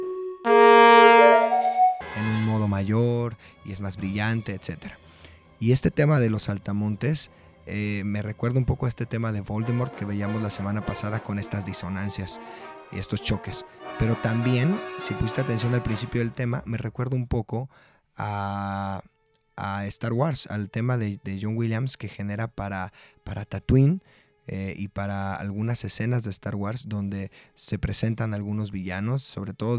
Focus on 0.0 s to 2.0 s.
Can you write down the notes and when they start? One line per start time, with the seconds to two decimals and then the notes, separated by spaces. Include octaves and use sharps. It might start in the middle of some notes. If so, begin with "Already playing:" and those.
Already playing: F#4
0.46 A#3 G#4
0.88 A4
0.98 G#4
1.09 A4
1.19 D5
1.30 E5
1.40 F5
1.50 F#5
1.61 F#5
1.71 F#5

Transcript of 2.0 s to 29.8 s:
en un modo mayor y es más brillante, etc. Y este tema de los altamontes eh, me recuerda un poco a este tema de Voldemort que veíamos la semana pasada con estas disonancias y estos choques. Pero también, si pusiste atención al principio del tema, me recuerda un poco a, a Star Wars, al tema de, de, John Williams que genera para, para Tatooine. Eh, y para algunas escenas de Star Wars donde se presentan algunos villanos, sobre todo